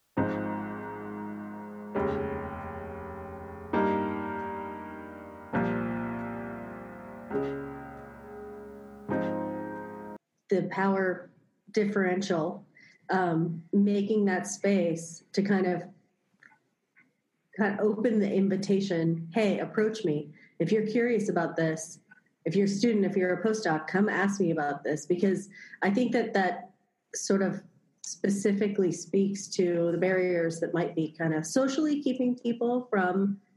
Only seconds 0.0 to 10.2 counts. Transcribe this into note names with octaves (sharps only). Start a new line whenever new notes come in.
G#1 G#2 F3 C4 D#4
F1 D#2 C#3 G#3 C#4
G2 G3 A#3 D#4
C2 A#2 F3 A#3
C#2 C#3 G#3
G#2 F3 C4 D#4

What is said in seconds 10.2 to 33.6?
the power differential, um, making that space to kind of kind of open the invitation hey approach me. If you're curious about this if you're a student if you're a postdoc come ask me about this. Because i think that that sort of specifically speaks to the barriers that might be kind of socially keeping people from